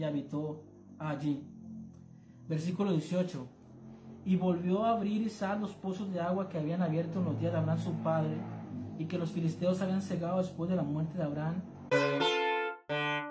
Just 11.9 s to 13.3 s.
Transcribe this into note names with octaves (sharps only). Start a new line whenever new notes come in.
C#3 B4
F4 A4
D3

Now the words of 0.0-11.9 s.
habitó allí. Versículo 18. Y volvió a abrir Isaac los pozos de agua que habían abierto en los días de Abraham su padre, y que los filisteos habían cegado después de la muerte de Abraham